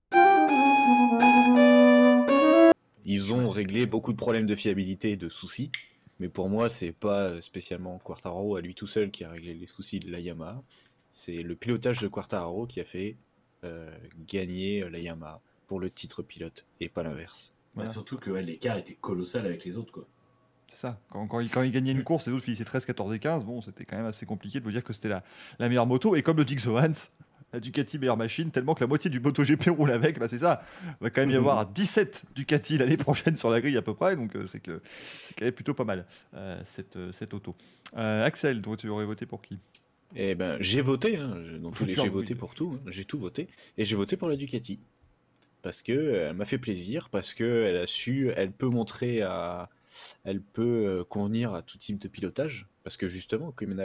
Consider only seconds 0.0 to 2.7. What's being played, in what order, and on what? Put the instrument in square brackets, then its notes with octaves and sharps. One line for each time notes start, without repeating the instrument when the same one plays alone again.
[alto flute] F4 [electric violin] G5
[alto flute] G4
D#4
[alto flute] D4 [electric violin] G#5
[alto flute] C4
C#4
B3
B3
A#3
[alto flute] B3 [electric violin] G#5
[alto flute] B3
B3
[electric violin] D5
[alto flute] C#4 [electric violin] C#5
[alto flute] D#4
E4